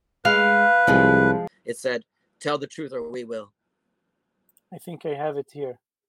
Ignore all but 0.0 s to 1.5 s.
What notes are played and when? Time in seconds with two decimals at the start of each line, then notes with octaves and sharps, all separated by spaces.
0.25 G#3 B4 F5
0.87 C2 F3 G#3 G#4